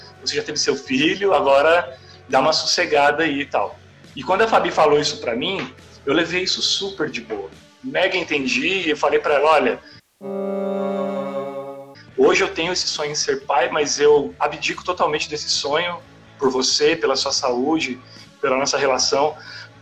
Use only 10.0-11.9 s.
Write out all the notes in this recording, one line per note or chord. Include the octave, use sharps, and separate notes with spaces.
C#3 G3